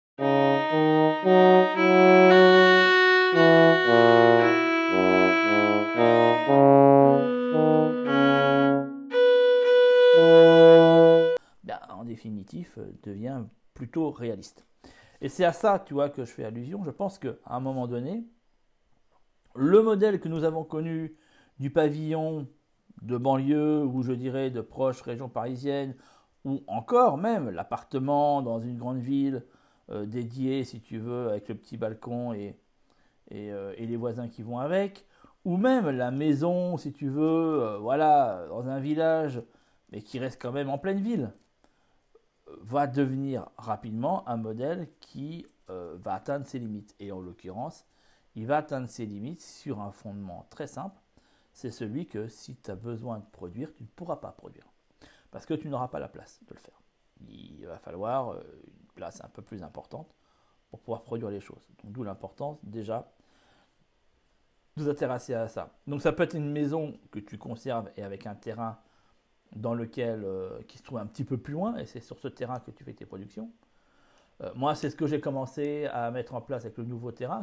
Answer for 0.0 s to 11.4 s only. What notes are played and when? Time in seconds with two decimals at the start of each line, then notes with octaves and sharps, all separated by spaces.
0.20 C#3 D#4
0.73 D#3
1.25 F#3 D#4
1.77 F#3 E4
2.30 F#4
3.35 E3 F#4
3.87 A#2
4.39 E4
4.91 F#2
5.44 G#2
5.97 A#2 D#4
6.49 C#3
7.02 B3
7.54 D#3
8.06 C#3 C#4
9.11 B4
9.64 B4
10.16 E3